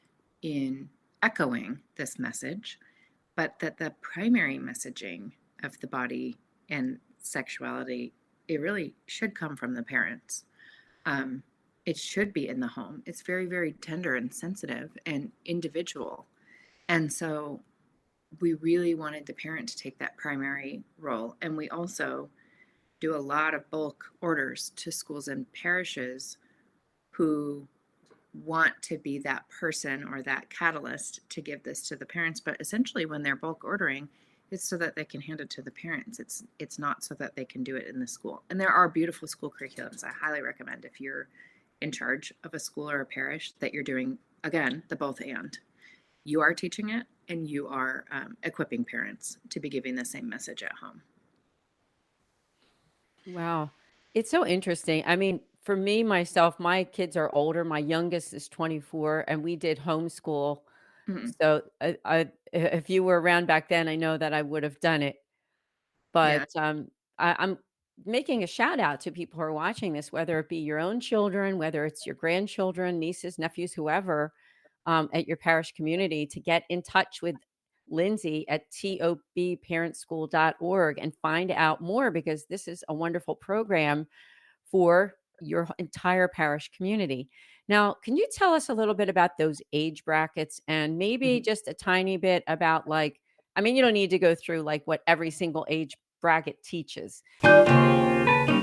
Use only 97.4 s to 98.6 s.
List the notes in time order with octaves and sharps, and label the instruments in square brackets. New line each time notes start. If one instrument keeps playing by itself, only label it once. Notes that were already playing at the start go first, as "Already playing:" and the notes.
[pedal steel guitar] D#3 G#5 G6 [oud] G3 F4 D5
[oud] D#2 C#3 [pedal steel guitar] C4 F4 G4
[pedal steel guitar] B4 A5
[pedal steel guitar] G3 C#4 D#4 [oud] A#3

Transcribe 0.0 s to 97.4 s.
in echoing this message but that the primary messaging of the body and sexuality it really should come from the parents. Um, it should be in the home. It's very very tender and sensitive and individual and so we really wanted the parent to take that primary role. And we also do a lot of bulk orders to schools and parishes who want to be that person or that catalyst to give this to the parents. But essentially when they're bulk ordering it's so that they can hand it to the parents. It's it's not so that they can do it in the school. And there are beautiful school curriculums. I highly recommend if you're in charge of a school or a parish that you're doing again the both and you are teaching it and you are um, equipping parents to be giving the same message at home wow it's so interesting i mean for me myself, my kids are older. My youngest is 24, and we did homeschool. Mm-hmm. So, I, I, if you were around back then, I know that I would have done it. But yeah. um, I, I'm making a shout out to people who are watching this, whether it be your own children, whether it's your grandchildren, nieces, nephews, whoever, um, at your parish community, to get in touch with Lindsay at tobparentschool.org and find out more because this is a wonderful program for your entire parish community. Now, can you tell us a little bit about those age brackets and maybe mm-hmm. just a tiny bit about like, I mean, you don't need to go through like what every single age bracket teaches,